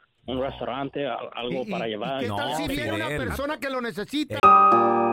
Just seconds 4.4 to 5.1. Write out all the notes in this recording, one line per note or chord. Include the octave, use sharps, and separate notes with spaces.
G3 D#6
A#2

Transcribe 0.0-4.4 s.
un restaurante, al- algo ¿Y- para y- llevar. ¿Qué No, tal si viene una persona que lo necesita?